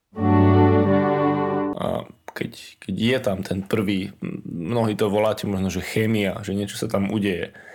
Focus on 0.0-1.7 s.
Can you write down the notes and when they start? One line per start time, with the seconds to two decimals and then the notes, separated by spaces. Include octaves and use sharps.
0.17 G2 F#3 A3 D4 F#4
0.86 D3 G3 D4 F#4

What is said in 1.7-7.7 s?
A keď, keď je tam ten prvý, mnohí to voláte možno, že chémia, že niečo sa tam udeje.